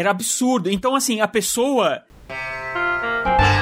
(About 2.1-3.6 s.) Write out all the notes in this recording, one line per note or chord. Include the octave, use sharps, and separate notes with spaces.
C3
F4
A#3
F#3 C4 F4 G#5
G2 D3 A#3 B3 C5 A5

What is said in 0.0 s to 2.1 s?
Era absurdo. Então, assim, a pessoa.